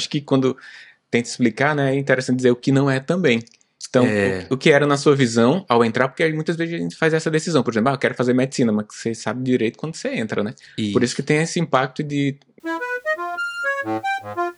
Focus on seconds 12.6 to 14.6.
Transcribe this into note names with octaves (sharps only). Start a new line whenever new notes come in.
E4
B4
D#5
F4
F6
C#5
A2
G5
G#2
F4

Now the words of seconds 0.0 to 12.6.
Acho que quando tenta explicar, né, é interessante dizer o que não é também. Então, É. o, o que era na sua visão ao entrar, porque muitas vezes a gente faz essa decisão, por exemplo, ah, eu quero fazer medicina, mas você sabe direito quando você entra, né? E Por isso que tem esse impacto de,